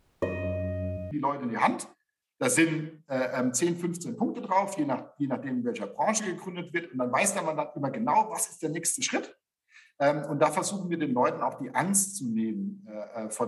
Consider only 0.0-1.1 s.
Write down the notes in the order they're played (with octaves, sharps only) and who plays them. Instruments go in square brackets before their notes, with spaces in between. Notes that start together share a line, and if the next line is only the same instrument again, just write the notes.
[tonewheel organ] F#2 [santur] D#5